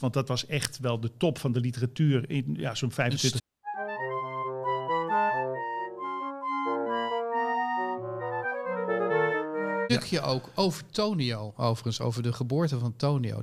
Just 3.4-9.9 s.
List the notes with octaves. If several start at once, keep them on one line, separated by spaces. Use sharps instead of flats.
G#5
G#3 G5
A5
C3 A#5
C6
C3
C3
C3 B5
E3 B5
G#3 A5
C3
A#2 A#5
F#3
C#4 C6
C#4
C#4 C6
A#2
A#3 B5
A#3
B3 A#5
B3
F#3
A#2
B3 A#5
A5
B3 G5
C#5
F#3 C5
A#4
A#2 A4
G#4
D#3 A4
D#3
G3 A#4